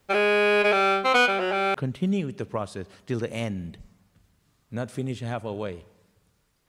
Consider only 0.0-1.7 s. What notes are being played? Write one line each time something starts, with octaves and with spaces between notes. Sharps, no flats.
G3
G#3
G#3
G3
C4
B3
G3
F#3
G3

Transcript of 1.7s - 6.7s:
continue with the process till the end, not finish halfway.